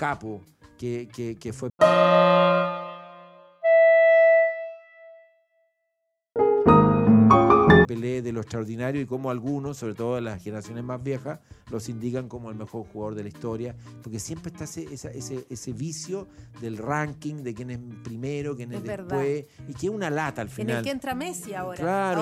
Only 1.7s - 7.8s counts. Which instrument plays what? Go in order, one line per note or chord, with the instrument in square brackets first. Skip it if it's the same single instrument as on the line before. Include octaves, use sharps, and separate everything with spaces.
[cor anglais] F3 [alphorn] C#5 [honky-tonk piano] D#5
[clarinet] E5
[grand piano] G#4 A#4
G#1 A#3 A#5 D#6
A2
F4 C#5 G5 C#6 D#6
G#4 D6 D#6
F1 F#2 G#4 A6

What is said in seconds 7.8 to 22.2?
Pelé de lo extraordinario y como algunos, sobre todo las generaciones más viejas, los indican como el mejor jugador de la historia, porque siempre está ese, ese, ese vicio del ranking, de quién es primero, quién es, Es después, verdad. y que es una lata al En final. el que entra Messi ahora. Claro,